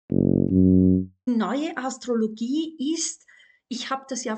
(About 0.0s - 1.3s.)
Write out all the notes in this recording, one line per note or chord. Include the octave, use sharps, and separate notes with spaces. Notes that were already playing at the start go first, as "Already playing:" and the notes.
F#1
F#2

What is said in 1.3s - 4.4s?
neue Astrologie ist, ich habe das ja